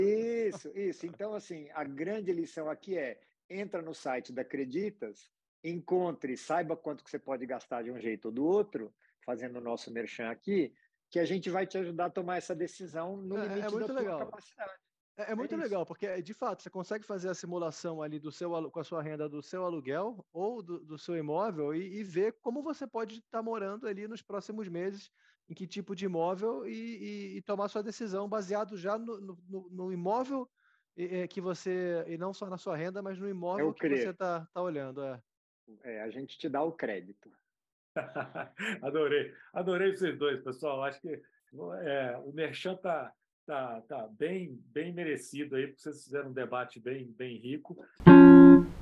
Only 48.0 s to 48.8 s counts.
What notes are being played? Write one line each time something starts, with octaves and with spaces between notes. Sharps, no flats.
F3 C#4